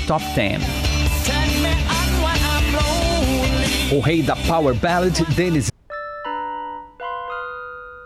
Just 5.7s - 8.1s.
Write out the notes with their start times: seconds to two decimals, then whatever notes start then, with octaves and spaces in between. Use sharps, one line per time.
5.90 D5 E6 A6
6.25 D4 B4 A#5 B5
7.00 B4 F5 B5 C6
7.28 B4 D#6 F6